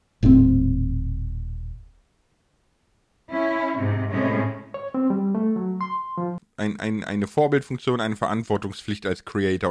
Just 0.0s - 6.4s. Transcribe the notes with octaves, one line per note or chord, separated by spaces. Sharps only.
D#1 A2 B3 C4
C#4 E4
G#2 C3
A2 C3 G#3 A3 C#4
C#5
C4
G3
A3
F#3
C6
F3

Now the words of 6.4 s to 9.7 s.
ein, ein, eine Vorbildfunktion, eine Verantwortungspflicht als Creator.